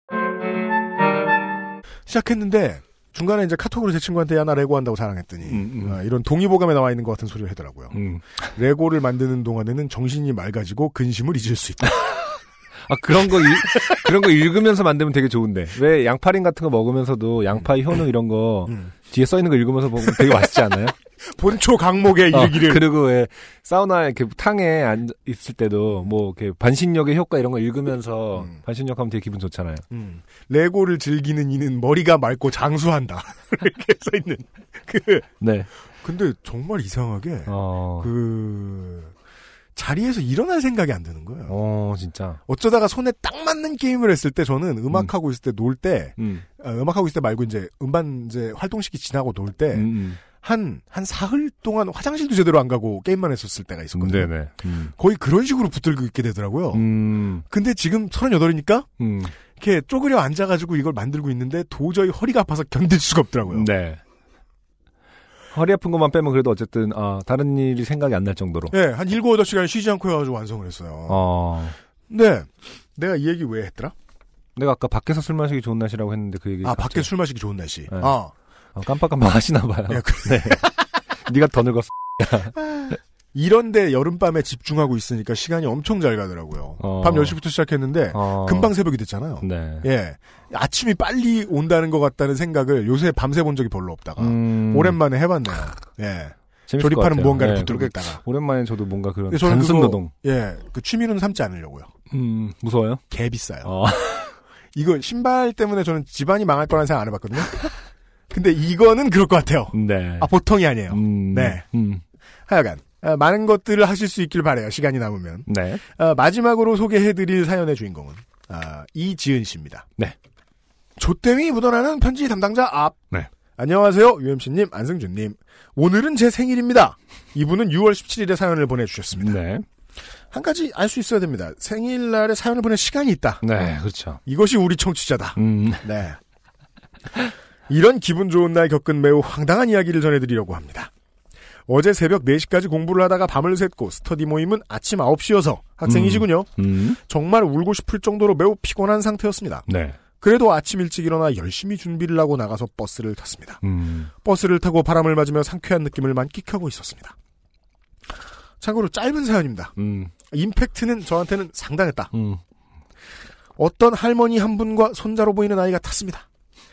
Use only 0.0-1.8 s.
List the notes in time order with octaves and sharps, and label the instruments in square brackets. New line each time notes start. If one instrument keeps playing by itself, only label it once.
[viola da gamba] F#3 A3 [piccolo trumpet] C5
[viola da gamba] F#3 A3
[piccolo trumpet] A5
[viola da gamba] D#3 G3 [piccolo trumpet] A#5
[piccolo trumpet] A5